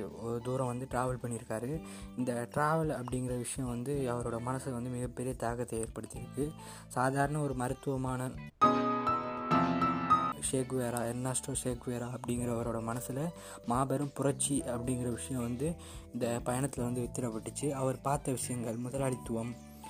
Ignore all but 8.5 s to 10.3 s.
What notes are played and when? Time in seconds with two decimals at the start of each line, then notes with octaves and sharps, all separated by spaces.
8.62 B2 G#3 C#4 D#6
9.07 E6
9.51 E2 C3 F3 E6
9.82 E6
10.10 D#6